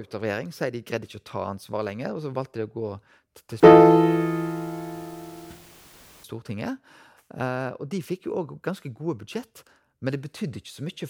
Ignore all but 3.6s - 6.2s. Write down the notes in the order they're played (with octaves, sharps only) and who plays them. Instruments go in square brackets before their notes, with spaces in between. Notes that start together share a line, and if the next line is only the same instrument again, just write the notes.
[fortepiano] E3 F4 A4 D#5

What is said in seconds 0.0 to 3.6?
ut av regjering, sier de greide ikke å ta ansvar lenger, og så valgte de å gå til